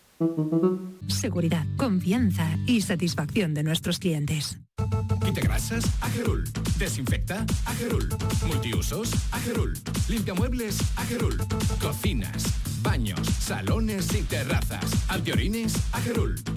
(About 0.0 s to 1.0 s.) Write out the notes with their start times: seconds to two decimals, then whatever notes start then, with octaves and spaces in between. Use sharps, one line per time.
0.21 E3
0.37 D#3
0.52 E3
0.63 F#3